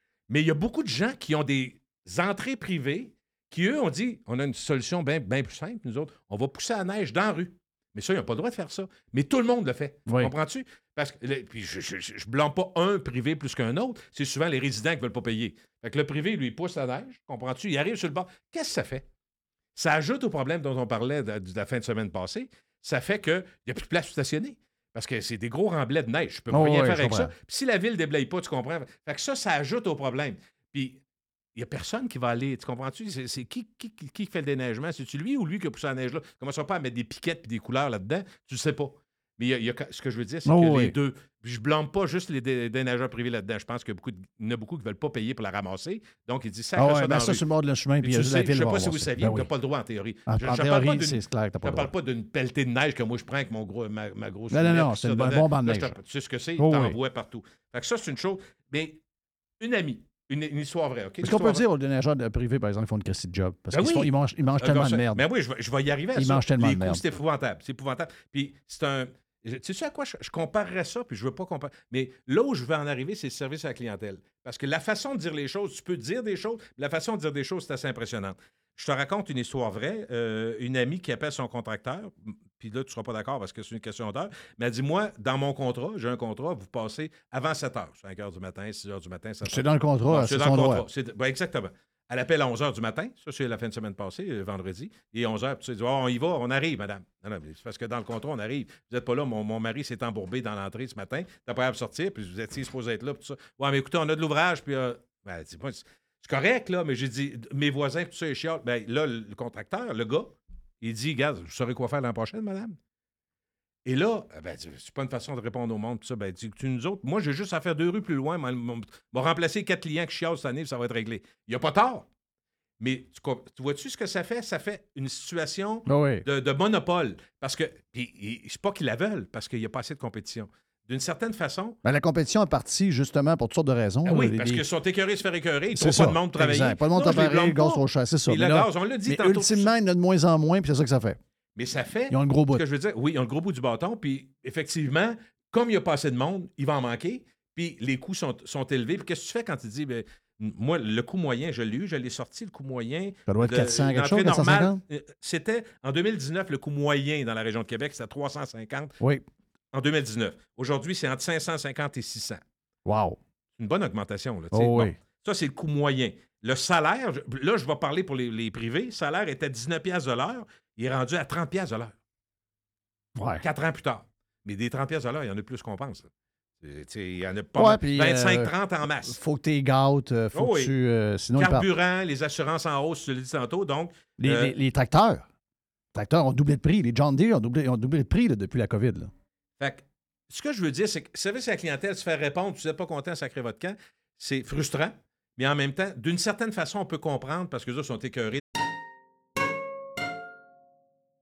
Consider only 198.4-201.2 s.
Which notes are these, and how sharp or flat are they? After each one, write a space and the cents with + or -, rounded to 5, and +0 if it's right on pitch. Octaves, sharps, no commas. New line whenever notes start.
A#5 -5
C#5 -25
F5 +15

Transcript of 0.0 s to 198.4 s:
Mais il y a beaucoup de gens qui ont des entrées privées qui, eux, ont dit on a une solution bien bien plus simple, nous autres. On va pousser la neige dans la rue. Mais ça, ils n'ont pas le droit de faire ça. Mais tout le monde le fait. Oui. Comprends-tu? Parce que, le- puis je ne blâme pas un privé plus qu'un autre. C'est souvent les résidents qui ne veulent pas payer. Fait que le privé, lui, pousse la neige. Comprends-tu? Il arrive sur le bord. Qu'est-ce que ça fait? Ça ajoute au problème dont on parlait de, de la fin de semaine passée. Ça fait qu'il n'y a plus de place pour stationner. Parce que c'est des gros remblais de neige. Je peux Oh, rien faire avec ça. Puis si la ville ne déblaye pas, tu comprends? Fait que ça, ça ajoute au problème. Puis il n'y a personne qui va aller. Tu comprends-tu? C'est, c'est qui, qui, fait le déneigement? C'est-tu lui ou lui qui a poussé la neige là? Commence pas à mettre des piquettes et des couleurs là-dedans? Tu ne sais pas. Mais y a- il y a- ce que je veux dire, c'est Oh, que oui. les deux. Je blâme pas juste les dé- déneigeurs privés là-dedans. Je pense qu'il y, a beaucoup de- il y en a beaucoup qui ne veulent pas payer pour la ramasser. Donc, il dit ça. Ah ouais, ça ben dans ça, rue. sur le bord de le chemin, puis Mais il y a tu juste la sais, ville Je ne sais pas si vous saviez, Ben tu n'as oui. pas le droit en théorie. En- je en ne parle pas d'une- pelletée de neige que moi je prends avec mon gros, ma, ma grosse. Non, non, lunette, non, c'est une bonne bombe en je neige. Tu sais ce que c'est? Oh, oui. vois partout. Ça, c'est une chose. Mais une amie, une, une histoire vraie. OK? Est-ce qu'on peut dire aux déneigeurs de privés, par exemple, ils font une Christie de job? Parce Ben qu'ils oui. ils mangent, ils mangent tellement de merde. Mais oui, je vais, je vais y arriver à Ils ça. mangent tellement Les de merde. c'est épouvantable. C'est épouvantable. Puis c'est un. Tu sais à quoi je, je comparerais ça, puis je veux pas comparer. Mais là où je veux en arriver, c'est le service à la clientèle. Parce que la façon de dire les choses, tu peux dire des choses, mais la façon de dire des choses, c'est assez impressionnant. Je te raconte une histoire vraie. Euh, une amie qui appelle son contracteur, puis là, tu ne seras pas d'accord parce que c'est une question d'heure, mais elle dit Moi, dans mon contrat, j'ai un contrat, vous passez avant 7 h, 5 h du matin, 6 h du matin, 7 C'est dans le contrat, c'est dans son le droit. contrat. C'est- ben, exactement. Elle appelle à 11 h du matin. Ça, c'est la fin de semaine passée, euh, vendredi. Et 11 h, puis tu dis, oh, on y va, on arrive, madame. Non, non, c'est parce que dans le contrat, on arrive. Vous n'êtes pas là, mon, mon mari s'est embourbé dans l'entrée ce matin. T'as pas à sortir, puis vous étiez supposé être là, puis tout ça. Ouais, mais écoutez, on a de l'ouvrage, puis. euh, ben, elle dit, c'est correct, là, mais j'ai dit, mes voisins, tout ça, ils chialent. Ben, là, le contracteur, le gars, il dit, regarde, vous saurez quoi faire l'an prochain, madame? Et là, eh ben, c'est pas une façon de répondre au monde, tout ça. Ben, dis, tu nous autres, moi, j'ai juste à faire deux rues plus loin, m'a remplacé quatre clients qui chialent cette année, ça va être réglé. Il n'y a pas tort. Mais tu, tu vois-tu ce que ça fait? Ça fait une situation Ah oui. de, de monopole. Parce que, puis, c'est pas qu'ils la veulent, parce qu'il n'y a pas assez de compétition. D'une certaine façon, Ben, la compétition est partie justement pour toutes sortes de raisons. ah oui, parce qu'ils sont écœurés de se faire écœurer, ils trouvent pas de monde travailler. exact. Pas de monde travailler, gaz pas. trop cher, c'est ça. Et Mais on l'a dit mais tantôt. ultimement, il y en a de moins en moins, puis c'est ça que ça fait. Mais ça fait. Ils ont le gros bout. Ce que je veux dire, oui, ils ont le gros bout du bâton, puis effectivement, comme il n'y a pas assez de monde, il va en manquer, puis les coûts sont, sont élevés. Puis qu'est-ce que tu fais quand tu dis, ben, moi, le coût moyen, je l'ai eu, je l'ai sorti, le coût moyen. Ça doit être de- 400 quelque chose, normale, 450? euh, C'était, en 2019, le coût moyen dans la région de Québec, c'était 350 Oui. En 2019. Aujourd'hui, c'est entre 550 et 600. Wow. Une bonne augmentation. Là, tu. Oh oui. Bon, ça, c'est le coût moyen. Le salaire, là, je vais parler pour les, les privés. Le salaire était 19 piastres de l'heure. Il est rendu à 30 piastres de l'heure. Ouais. Quatre ans plus tard. Mais des 30 piastres de l'heure, il y en a plus qu'on pense. là. Tu sais, Il y en a pas Ouais, mal. puis, 25-30 euh, en masse. Faut que tu gâtes, euh, faut Oh que oui. tu. euh, sinon, ils partent. Carburant, les assurances en hausse, te l'ai dit tantôt. Donc, Les, euh, les- les tracteurs. Les tracteurs ont doublé de prix. Les John Deere ont doublé, ont doublé de prix là, depuis la COVID. Là. Fait que, ce que je veux dire, c'est que service à la clientèle, se faire répondre, tu n'êtes pas content, sacrer votre camp, c'est frustrant. Mais en même temps, d'une certaine façon, on peut comprendre parce que eux sont écœurés